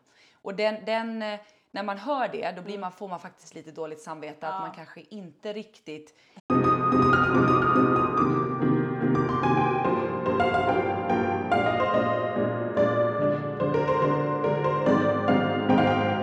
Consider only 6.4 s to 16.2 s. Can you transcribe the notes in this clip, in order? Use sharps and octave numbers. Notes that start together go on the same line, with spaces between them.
C3 F3 G#3 D#4 D#6
D#6
C3 F3 G#3 D#4 D#6
D#6
F6
D#6
C3 F3 G#3 D#4 D6
D#6
F6
C3 F3 G#3 D#4 D#6
D#6
C3 D#3 A#3 D6
C3 D#3 A#3
C3 D#3 A#3
D6
C6
C3 D#3 A#3 G#5
G5
G2 F3 A#3 C5
G2 F3 A#3 C5
F5
F5
G2 F3 A#3 G5
G2 F3 A#3 G5
A#2 G#3 D4 F5
D#5
C5
A#2 G#3 D4 D#5
A#2 G#3 D4
A#2 G#3 D4 D5
D3 G#3 D4
D3 G#3 D4 C5
A#4
C5
D3 G#3 D4 C5
D3 G#3 D4 A#4
C5
G#2 D#3 G#3 C4 D#4 D5
G#2 D#3 G#3 C4 D#4 F5
G#2 D#3 G#3 C4 D#4 G5
F5
G5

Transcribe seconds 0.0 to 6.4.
Och den, den, eh, när man hör det då blir man, får man faktiskt lite dåligt samvete Mm. Ja. att man kanske inte riktigt